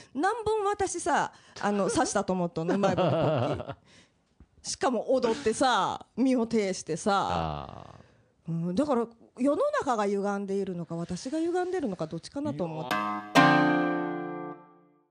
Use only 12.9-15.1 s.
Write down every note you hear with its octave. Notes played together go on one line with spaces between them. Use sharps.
G#2
D3 F3 C4 D4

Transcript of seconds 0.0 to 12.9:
何本私さ、あの、 刺したと思ったの、うまい棒のポッキー。しかも踊ってさ、身を挺してさ、あうん、だから世の中が歪んでいるのか、私が歪んでるのか、どっちかなと思って。